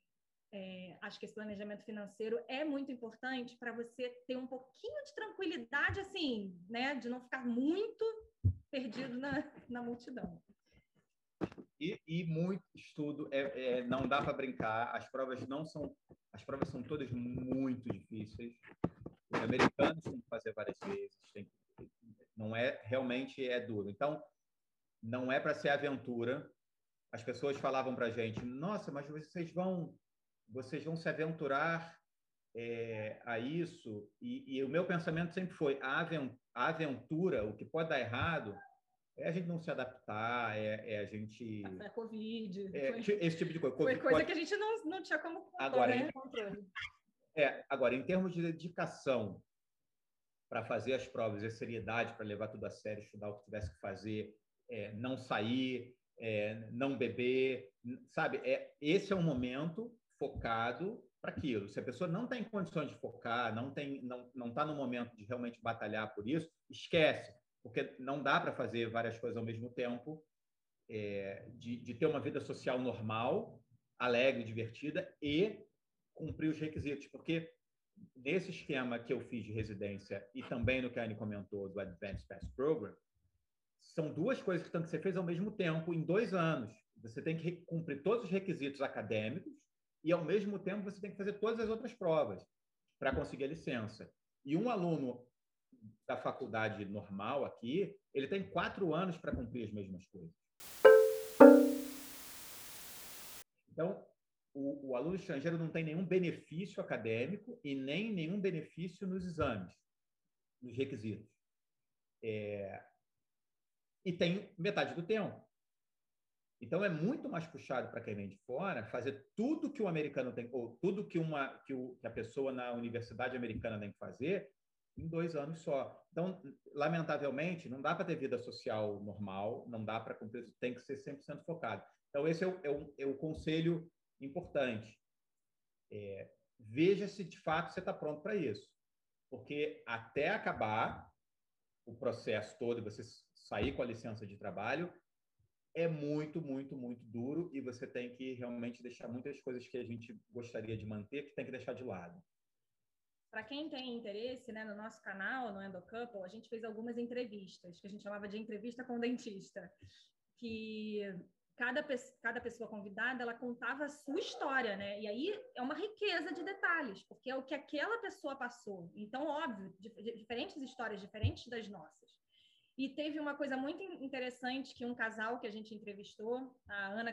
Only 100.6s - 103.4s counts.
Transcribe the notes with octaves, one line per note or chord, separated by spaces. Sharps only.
A4 C5
C4 D4 A#4 B4 C#5 D5